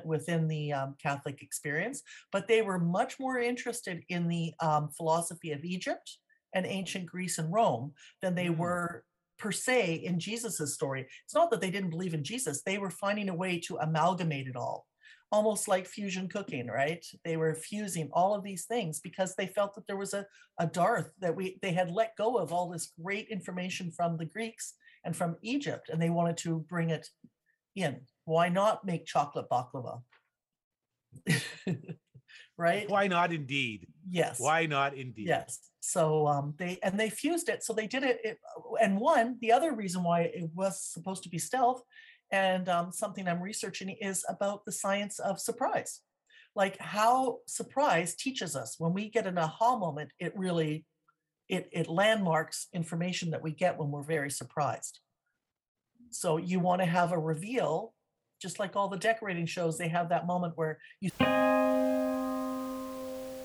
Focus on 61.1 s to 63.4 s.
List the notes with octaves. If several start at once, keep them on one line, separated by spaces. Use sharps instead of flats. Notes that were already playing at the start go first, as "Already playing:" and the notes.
C4 D#5 G#5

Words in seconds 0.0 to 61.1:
within the um, Catholic experience, but they were much more interested in the um, philosophy of Egypt and ancient Greece and Rome than they mm. were per se in Jesus's story. It's not that they didn't believe in Jesus, they were finding a way to amalgamate it all. Almost like fusion cooking, right? They were fusing all of these things because they felt that there was a, a dearth that we they had let go of all this great information from the Greeks and from Egypt, and they wanted to bring it in. Why not make chocolate baklava? right? Why not indeed? Yes. Why not indeed? Yes. So um, they and they fused it. So they did it, it, And one, the other reason why it was supposed to be stealth, and um, something I'm researching is about the science of surprise, like how surprise teaches us. When we get an aha moment, it really it, it landmarks information that we get when we're very surprised. So you want to have a reveal, just like all the decorating shows, they have that moment where you